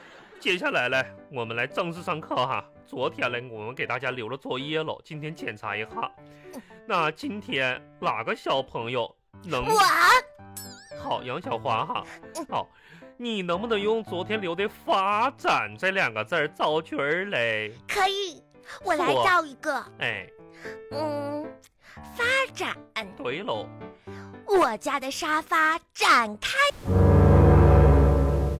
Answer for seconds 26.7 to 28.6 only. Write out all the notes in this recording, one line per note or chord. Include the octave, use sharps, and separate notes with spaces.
C#2 F#2 D3